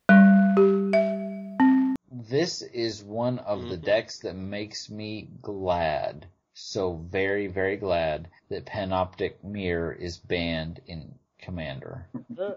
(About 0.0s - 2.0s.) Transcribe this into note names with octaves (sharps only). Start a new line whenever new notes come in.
G3
G4
E5
C4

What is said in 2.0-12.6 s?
This is one of the Mhm. decks that makes me glad, so very, very glad that Panoptic Mirror is banned in Commander.